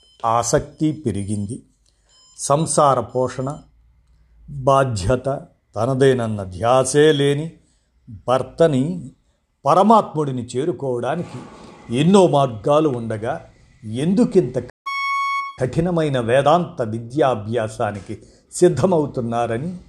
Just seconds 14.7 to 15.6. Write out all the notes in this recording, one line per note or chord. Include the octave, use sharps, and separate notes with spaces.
C#6